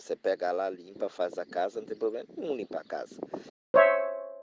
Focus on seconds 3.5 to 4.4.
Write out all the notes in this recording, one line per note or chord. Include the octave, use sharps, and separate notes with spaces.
C5 C#5 E5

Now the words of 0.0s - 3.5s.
Você pega lá, limpa, faz a casa, não tem problema nenhum limpar a casa.